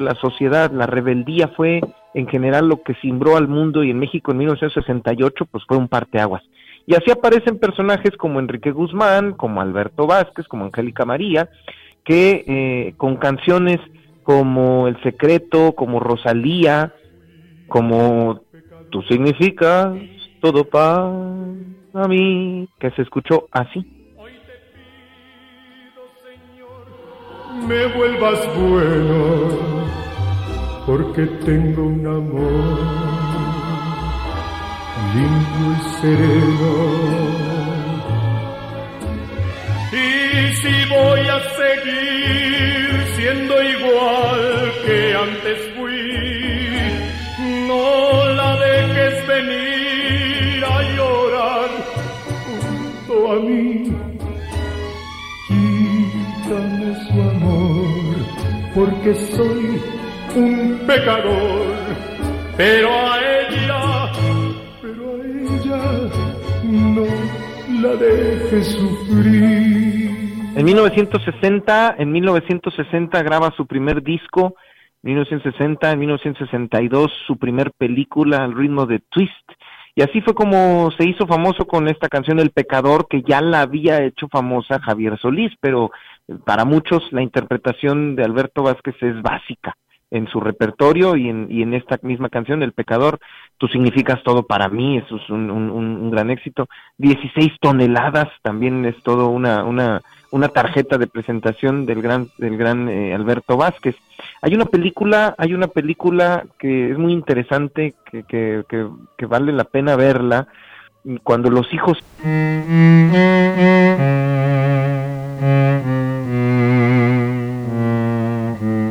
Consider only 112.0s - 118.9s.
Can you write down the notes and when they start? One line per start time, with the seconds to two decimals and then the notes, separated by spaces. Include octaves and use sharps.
112.22 D#3
112.68 E3
113.13 F#3
113.58 F#3
114.04 C#3
115.39 C#3
115.85 C3
116.30 B2
117.67 A#2
118.58 A2